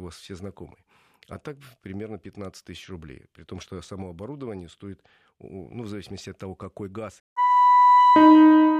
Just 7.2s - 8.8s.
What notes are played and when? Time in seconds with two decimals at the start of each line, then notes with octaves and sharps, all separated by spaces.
7.38 B5
8.16 D#4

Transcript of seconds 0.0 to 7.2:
у вас все знакомые, а так примерно 15 тысяч рублей. При том, что само оборудование стоит, ну, в зависимости от того, какой газ